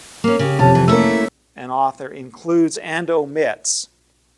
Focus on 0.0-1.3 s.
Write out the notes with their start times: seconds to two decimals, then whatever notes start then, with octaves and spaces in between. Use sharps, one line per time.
0.24 A#3 C#4
0.39 C#3 G4
0.59 F2 C3 C#4 A5
0.75 E3
0.88 A3 A#3 C#4 E4 E6